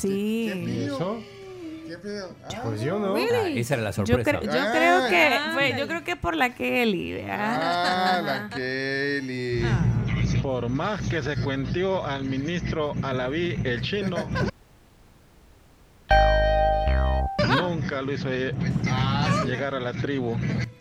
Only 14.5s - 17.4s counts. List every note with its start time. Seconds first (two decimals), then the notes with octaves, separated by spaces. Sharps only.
16.11 G#1 D#5 G5
16.86 C2